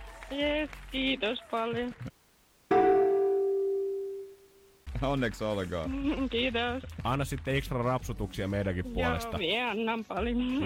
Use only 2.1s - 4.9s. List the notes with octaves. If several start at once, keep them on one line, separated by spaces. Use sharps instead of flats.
E4 G4 A4 F5 F#5